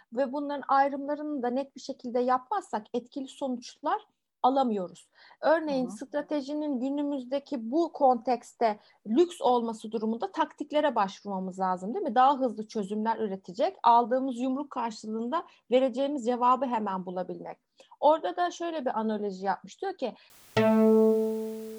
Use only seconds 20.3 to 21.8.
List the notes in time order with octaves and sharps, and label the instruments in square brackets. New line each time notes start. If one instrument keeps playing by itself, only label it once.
[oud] A3